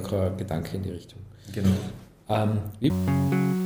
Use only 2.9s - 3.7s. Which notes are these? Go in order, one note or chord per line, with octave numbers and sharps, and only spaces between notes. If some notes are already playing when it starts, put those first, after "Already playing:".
Already playing: F#2
C#3
F#3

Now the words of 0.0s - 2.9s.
kein Gedanke in die Richtung. Genau. Ähm, wie